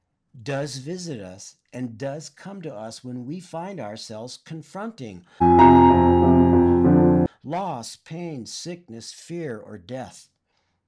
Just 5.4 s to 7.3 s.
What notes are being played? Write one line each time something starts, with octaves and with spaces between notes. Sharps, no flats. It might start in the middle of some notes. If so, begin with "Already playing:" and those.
Already playing: F2 G#5
C3 F3 A#5
F2
C3 F3
F2
D3 F3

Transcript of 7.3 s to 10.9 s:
loss, pain, sickness, fear, or death.